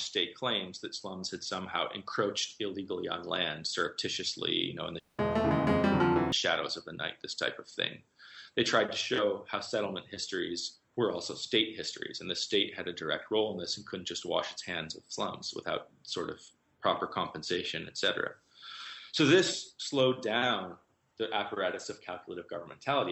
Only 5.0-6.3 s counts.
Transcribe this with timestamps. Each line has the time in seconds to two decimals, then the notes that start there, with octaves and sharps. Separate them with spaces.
5.19 E1 G#3
5.35 A3
5.43 D#2 C#3 E3
5.51 G#3
5.67 F2 G#3
5.84 G3
5.92 D3 F#3
6.00 F3
6.16 E3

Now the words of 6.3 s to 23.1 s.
shadows of the night, this type of thing. They tried to show how settlement histories were also state histories, and the state had a direct role in this and couldn't just wash its hands of slums without sort of proper compensation, etc. So this slowed down the apparatus of calculative governmentality.